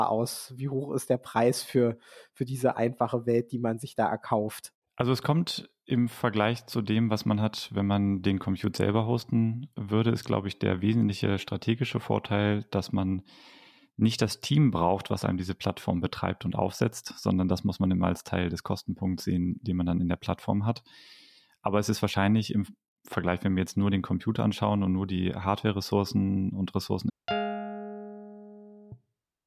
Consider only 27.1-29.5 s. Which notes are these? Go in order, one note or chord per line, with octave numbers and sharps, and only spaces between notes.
G#3 F5